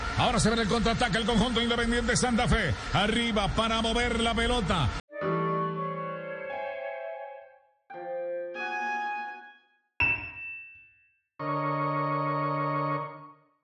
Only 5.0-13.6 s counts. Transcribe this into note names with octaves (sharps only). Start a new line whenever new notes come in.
D#4 A4 D5
E3 G3 A3 C#6
C5 C#5
E5 G5 G#5
F3 G5
F#4 G#4 G#5
E7
D3 A#4 C#5 D#5 C#6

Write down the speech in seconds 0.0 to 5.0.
Ahora se ve el contraataque el conjunto independiente Santa Fe. Arriba para mover la pelota.